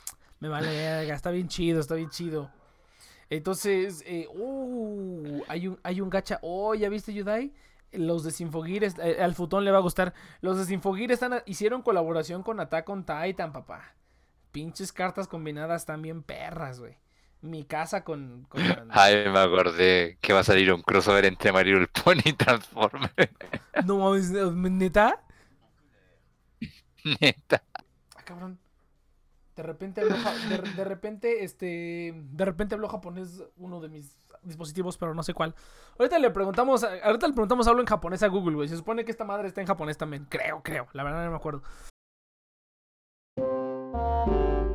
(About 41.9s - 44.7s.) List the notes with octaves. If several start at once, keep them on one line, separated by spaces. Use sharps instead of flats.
C3 C4 C5
D2 A#3
G#1 D3 A3 F#4 G4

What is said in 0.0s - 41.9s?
Me vale está bien chido, está bien chido. Entonces, eh, uh, hay un, hay un gacha. Oh, ¿ya viste, Yudai? Los de Sinfogir, eh, al futón le va a gustar. Los de Sinfogir están, hicieron colaboración con Attack on Titan, papá. Pinches cartas combinadas también perras, güey. Mi casa con... con Ay, me acordé que va a salir un crossover entre Mario el Pony y Transformers. No mames, ¿neta? Neta. Ah, cabrón. De repente de, de repente, este, de repente habló japonés uno de mis dispositivos, pero no sé cuál. Ahorita le preguntamos, a- ahorita le preguntamos hablo en japonés a Google, güey. Se supone que esta madre está en japonés también. Creo, creo. La verdad no me acuerdo.